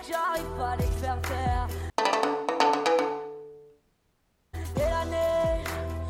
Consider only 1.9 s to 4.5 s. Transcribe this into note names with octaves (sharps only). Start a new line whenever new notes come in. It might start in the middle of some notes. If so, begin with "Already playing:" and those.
A3
G3
A3
D3
E3
D3
D3
E3
D3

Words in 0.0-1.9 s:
que j'arrive pas à les faire taire.